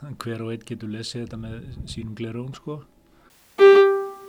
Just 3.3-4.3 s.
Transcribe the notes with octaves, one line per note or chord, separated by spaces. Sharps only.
G4